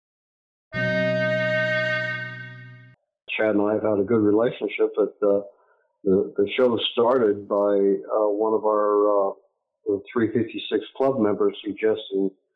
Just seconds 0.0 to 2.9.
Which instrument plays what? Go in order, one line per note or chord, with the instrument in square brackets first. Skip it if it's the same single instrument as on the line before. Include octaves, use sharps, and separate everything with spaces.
[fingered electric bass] B2 F#3 C4 [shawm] D#4 [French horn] D#5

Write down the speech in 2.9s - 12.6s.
Chad and I have had a good relationship, but uh, the, the show started by uh, one of our uh, 356 club members suggesting